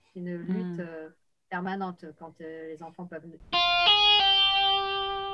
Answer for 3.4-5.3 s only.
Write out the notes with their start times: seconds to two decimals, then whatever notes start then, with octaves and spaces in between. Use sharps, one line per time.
3.54 F4
3.87 G#4
4.20 G4